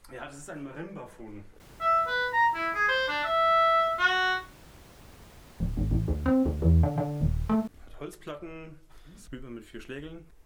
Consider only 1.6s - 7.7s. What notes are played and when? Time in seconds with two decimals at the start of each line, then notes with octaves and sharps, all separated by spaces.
1.81 E5
2.07 B4
2.33 A#5
2.54 E4
2.75 G#4
2.89 C5
3.08 D4
3.24 E5
3.99 F#4
5.60 D1
5.77 G#1
5.91 A1
6.08 D2
6.26 C4
6.46 D2
6.62 E2
6.83 D3
6.98 D3
7.21 D#1
7.49 A3